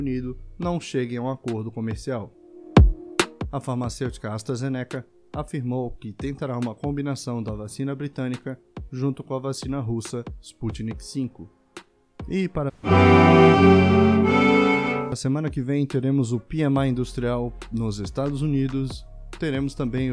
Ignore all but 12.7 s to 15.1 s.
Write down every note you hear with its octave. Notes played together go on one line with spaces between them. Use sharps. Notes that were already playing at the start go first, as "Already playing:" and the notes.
F#2 E3 B3 G4
F#2 C#3 F#3 A3
C#3 G3 B3 A4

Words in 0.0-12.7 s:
Unido não cheguem a um acordo comercial. A farmacêutica AstraZeneca afirmou que tentará uma combinação da vacina britânica junto com a vacina russa Sputnik V. E para